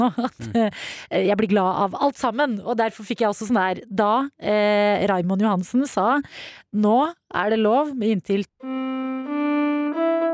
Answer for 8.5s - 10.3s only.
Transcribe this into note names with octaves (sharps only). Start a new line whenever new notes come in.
C4
D4
E4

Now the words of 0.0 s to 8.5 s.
nå at mm. jeg blir glad av alt sammen. Og derfor fikk jeg også sånn der Da eh, Raimond Johansen sa nå er det lov med inntil